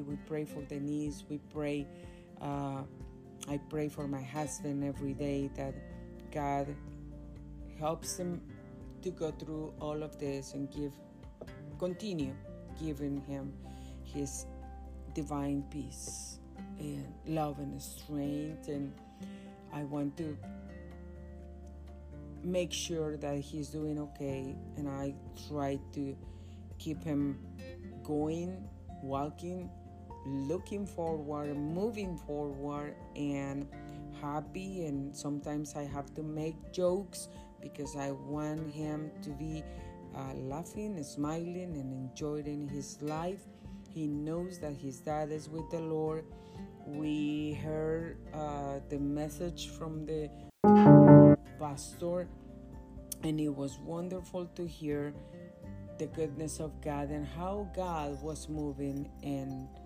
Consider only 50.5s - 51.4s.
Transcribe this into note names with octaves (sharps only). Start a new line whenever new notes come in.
G#3
D3
D3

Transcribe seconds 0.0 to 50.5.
We pray for Denise, we pray uh, I pray for my husband every day that God helps him to go through all of this and give, continue giving him his divine peace and love and strength. And I want to make sure that he's doing okay. And I try to keep him going, walking looking forward, moving forward, and happy. And sometimes I have to make jokes because I want him to be uh, laughing, smiling, and enjoying his life. He knows that his dad is with the Lord. We heard uh, the message from the